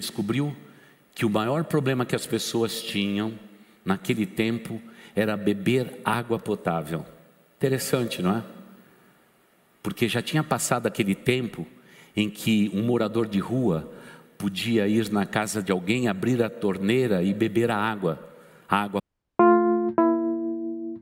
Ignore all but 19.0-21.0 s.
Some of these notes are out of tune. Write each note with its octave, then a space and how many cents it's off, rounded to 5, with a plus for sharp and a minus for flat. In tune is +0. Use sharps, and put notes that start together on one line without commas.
A3 +0 F4 +0
A#3 +0 E4 +15